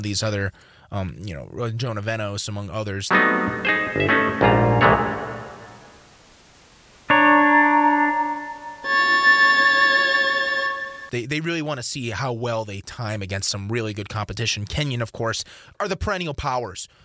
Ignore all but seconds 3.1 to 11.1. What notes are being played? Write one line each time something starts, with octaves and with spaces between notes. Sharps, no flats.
F#3 G3 A3 B3 C4 D#4
D#4 G#4 C5
G1 E5
A3 C#4 D#4
A#1 G#2 G3 F4 A#5
C2 A#2 E3 G#3 A3 C#5
D4 C#5 A#5
C#5 A6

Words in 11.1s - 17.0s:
They they really want to see how well they time against some really good competition. Kenyon, of course, are the perennial powers